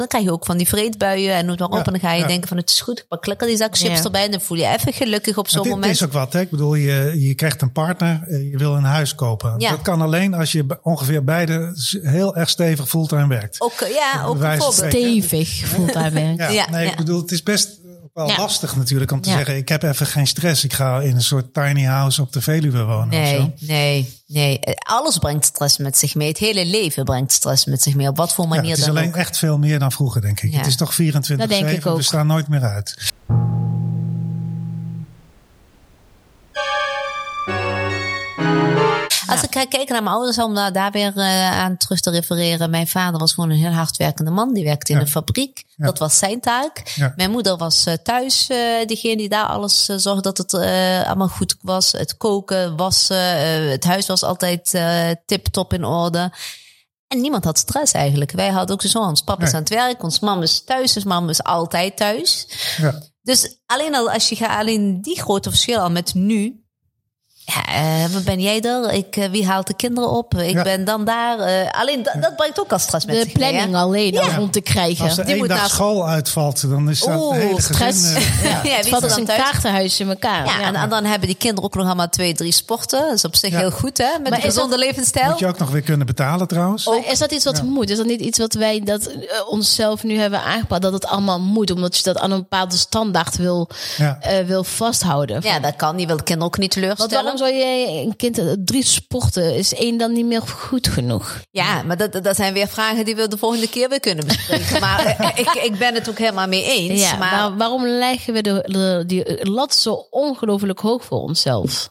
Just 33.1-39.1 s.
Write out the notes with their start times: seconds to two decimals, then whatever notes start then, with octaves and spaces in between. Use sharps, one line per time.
33.30 A#2 D#3 E3 A#3
36.54 C#5 D5 G#5 G6 G#6
37.03 D6
37.47 G2 F#4 C#5 E7
37.88 C#6 A#6 C#7
38.37 C#3 E3 D#4 G#4 F#6
38.75 G#4 A4 D5 A#5 C6 F6